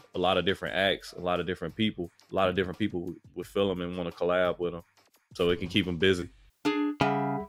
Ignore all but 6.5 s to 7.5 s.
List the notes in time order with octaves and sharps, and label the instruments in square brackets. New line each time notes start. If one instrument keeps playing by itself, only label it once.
[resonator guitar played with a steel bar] D4 G#4
[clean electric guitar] C#3 [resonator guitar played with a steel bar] G3 E5 [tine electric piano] G#4 F#5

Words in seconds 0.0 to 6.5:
a lot of different acts, a lot of different people, a lot of different people would feel him and want to collab with him. So it can keep him busy.